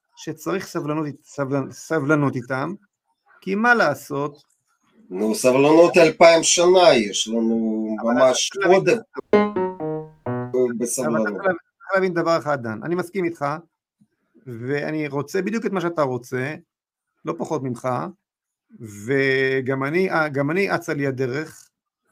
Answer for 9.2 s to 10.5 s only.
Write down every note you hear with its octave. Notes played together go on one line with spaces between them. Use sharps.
G#3
F#3
D#3
B2